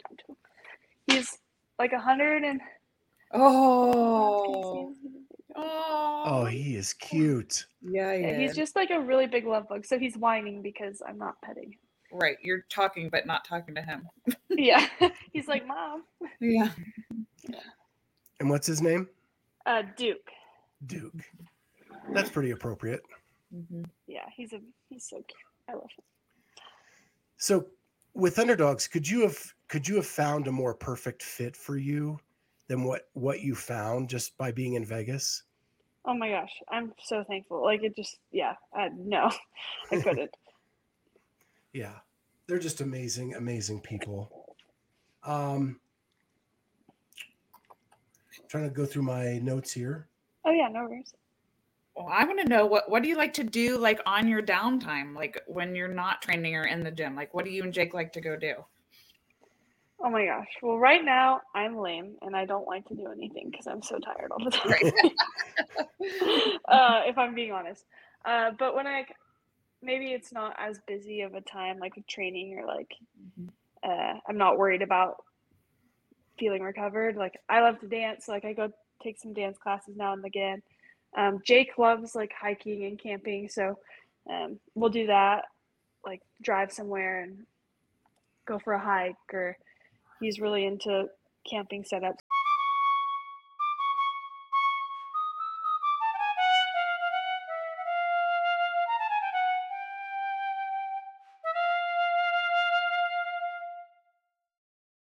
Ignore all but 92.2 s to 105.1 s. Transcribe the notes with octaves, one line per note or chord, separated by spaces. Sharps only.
C#6
D6
C#6
D6
C#6
C#6
C#6
D#6
E6
D#6
D6
A5
G5
G#5
F#5
F5
F5
F#5
E5
F#5
F5
A#5
A5
G#5
G5
F#5
G5
E5
F5